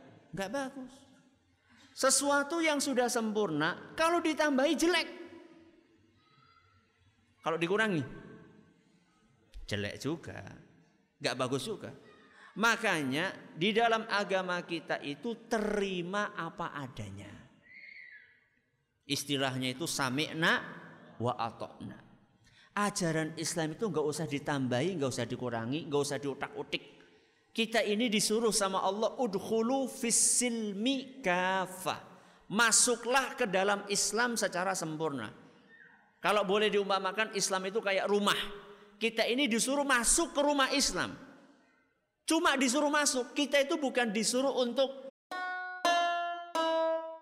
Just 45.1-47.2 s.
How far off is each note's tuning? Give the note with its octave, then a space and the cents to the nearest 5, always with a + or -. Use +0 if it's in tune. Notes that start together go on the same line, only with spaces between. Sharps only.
F#4 -20
F4 -20
E4 -25